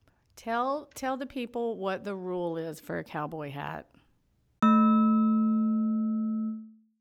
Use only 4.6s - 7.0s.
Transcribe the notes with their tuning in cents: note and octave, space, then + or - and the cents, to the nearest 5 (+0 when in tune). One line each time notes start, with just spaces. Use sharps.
A3 +0 E6 -25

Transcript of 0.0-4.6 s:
Tell tell the people what the rule is for a cowboy hat.